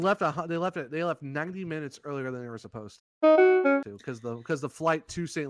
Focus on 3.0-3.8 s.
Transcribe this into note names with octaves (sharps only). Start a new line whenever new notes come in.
D#4
F#4
C#4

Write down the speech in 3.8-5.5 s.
to because the because the flight to St.